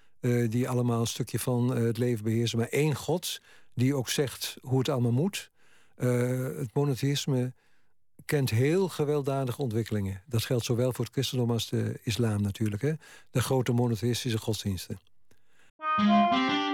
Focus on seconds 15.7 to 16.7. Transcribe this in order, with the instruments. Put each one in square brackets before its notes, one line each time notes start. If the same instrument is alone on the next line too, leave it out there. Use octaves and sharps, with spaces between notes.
[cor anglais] D#4
[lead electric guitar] G#3
[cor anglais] F4
F4
[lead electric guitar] C4 [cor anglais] G4
[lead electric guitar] D4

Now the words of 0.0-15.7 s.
uh, die allemaal een stukje van uh, het leven beheersen. Maar één God die ook zegt hoe het allemaal moet. het monotheïsme kent heel gewelddadige ontwikkelingen. Dat geldt zowel voor het christendom als de islam natuurlijk. Hè? De grote monotheïstische godsdiensten.